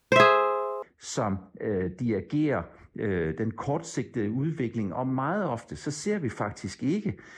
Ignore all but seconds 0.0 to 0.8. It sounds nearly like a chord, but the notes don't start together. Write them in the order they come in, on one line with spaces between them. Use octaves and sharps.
C5 E5 G#4